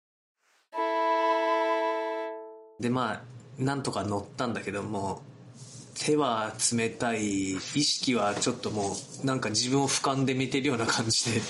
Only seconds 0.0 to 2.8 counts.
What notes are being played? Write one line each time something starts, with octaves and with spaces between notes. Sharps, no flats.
E4 A4 B5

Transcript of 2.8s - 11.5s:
でまあなんとか乗ったんだけども手は冷たい意識はちょっともうなんか自分を俯瞰で見てるような感じで。